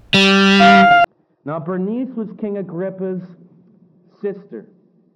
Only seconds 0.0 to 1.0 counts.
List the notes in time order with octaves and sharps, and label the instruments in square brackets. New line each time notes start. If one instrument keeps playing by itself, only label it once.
[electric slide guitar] G3
[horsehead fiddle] F5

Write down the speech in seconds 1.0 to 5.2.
Now, Bernice was King Agrippa's sister.